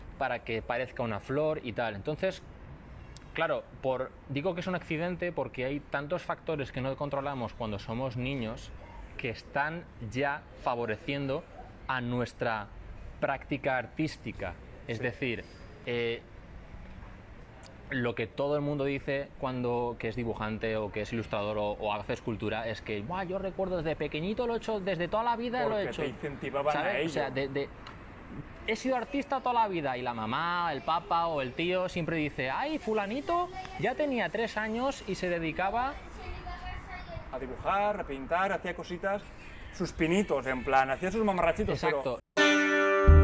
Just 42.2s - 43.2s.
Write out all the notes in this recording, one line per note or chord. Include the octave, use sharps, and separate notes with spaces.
G3 D4
E2